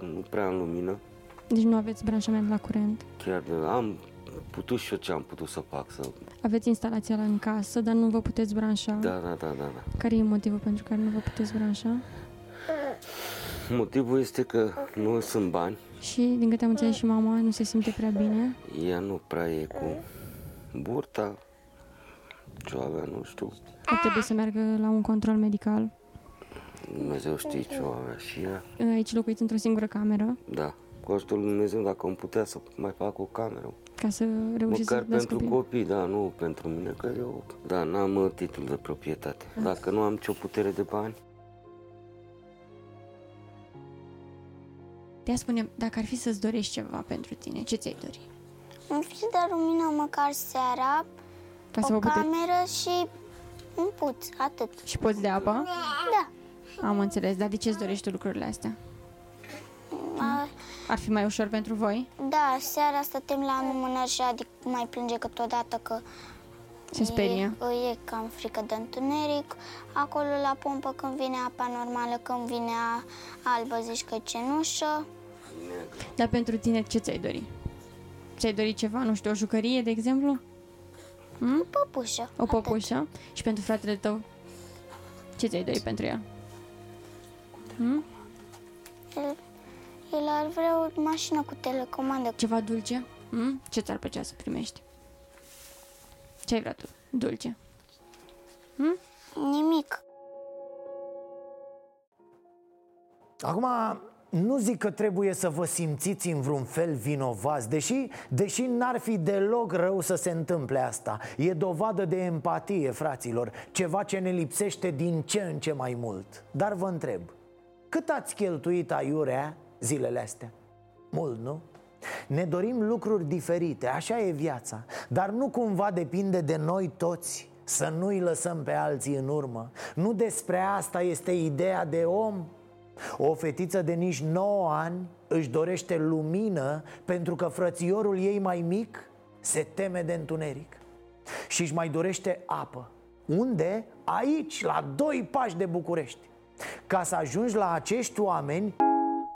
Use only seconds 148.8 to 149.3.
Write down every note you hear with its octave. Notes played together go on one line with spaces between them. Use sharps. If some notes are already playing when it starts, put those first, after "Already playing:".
Already playing: C#4 E4 G#4 G#5